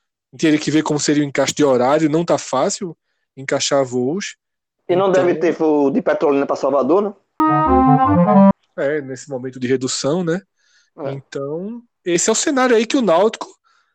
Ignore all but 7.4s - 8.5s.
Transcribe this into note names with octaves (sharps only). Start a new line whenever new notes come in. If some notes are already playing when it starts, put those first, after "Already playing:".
Already playing: D#4
D3
D2 C4
D3
C4
G2 D4
F3
D3 G#3
G3